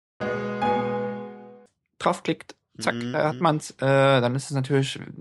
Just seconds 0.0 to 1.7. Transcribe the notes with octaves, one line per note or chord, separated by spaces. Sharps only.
B2 G#3 B3
B2 G#3 B3 G#5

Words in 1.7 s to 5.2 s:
draufklickt, zack, mhm. hat man's, äh, dann ist es natürlich,